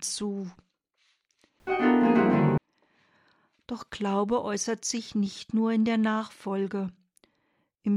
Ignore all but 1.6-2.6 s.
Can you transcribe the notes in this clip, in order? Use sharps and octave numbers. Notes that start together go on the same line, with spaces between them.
F#4 D#5 F#5 G5
B3 D4 E4 F4 A4 A#4
F3 A#3 G#4
G2 F3 A#3 C4 E4 F#4
F#2 D3 D#3 C4